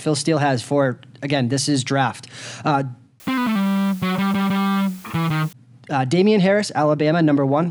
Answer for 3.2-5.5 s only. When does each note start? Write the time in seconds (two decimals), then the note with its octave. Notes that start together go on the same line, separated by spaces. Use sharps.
3.28 C4
3.37 B3
3.46 A3
3.55 G3
4.02 F#3
4.18 G3
4.35 G3
4.50 G3
5.14 E3
5.30 D#3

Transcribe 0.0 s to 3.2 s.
Phil Steele has four. Again, this is draft. Uh,